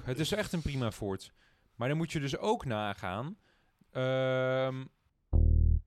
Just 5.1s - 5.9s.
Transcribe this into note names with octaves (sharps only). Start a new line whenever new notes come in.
D#1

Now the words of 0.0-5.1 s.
Het is echt een prima fort. Maar dan moet je dus ook nagaan. ehm,